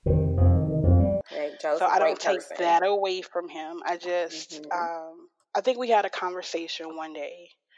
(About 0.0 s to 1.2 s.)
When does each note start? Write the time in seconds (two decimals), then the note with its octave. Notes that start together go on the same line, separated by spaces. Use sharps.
0.06 F2 C3 D#3
0.37 F2 F3
0.53 D#3
0.68 D#3
0.83 F2 F3
1.00 G3